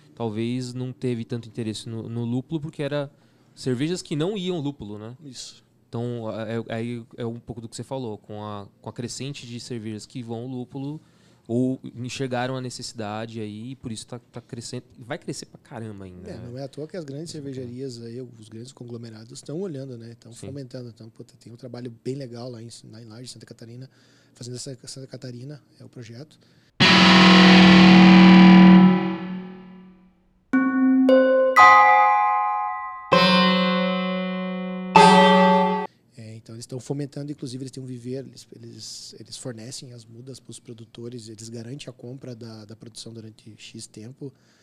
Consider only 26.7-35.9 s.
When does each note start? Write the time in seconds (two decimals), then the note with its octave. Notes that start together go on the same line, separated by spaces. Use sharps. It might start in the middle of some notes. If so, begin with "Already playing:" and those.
26.82 F#3 E4
30.53 C4
31.09 C5
31.56 F#5 G#5 C6 D#6 B6
33.13 F#3 C5
34.96 F#3 G4 G#4 A5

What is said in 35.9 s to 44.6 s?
É, então eles estão fomentando, inclusive eles têm um viver, eles, eles, eles fornecem as mudas para os produtores, eles garantem a compra da, da produção durante X tempo.